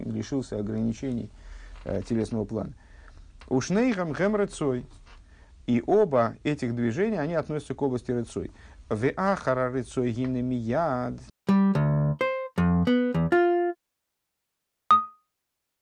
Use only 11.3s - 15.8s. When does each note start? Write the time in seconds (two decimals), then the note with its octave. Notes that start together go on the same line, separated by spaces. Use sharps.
11.49 G3
11.75 D2
12.21 C5
12.58 F2
12.87 B3
13.14 E2
13.32 F4
14.91 D#6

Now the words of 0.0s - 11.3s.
лишился ограничений э, телесного плана. Ушнейхам хэм рыцой. И оба этих движения, они относятся к области рыцой. Веахара рыцой гинемияд.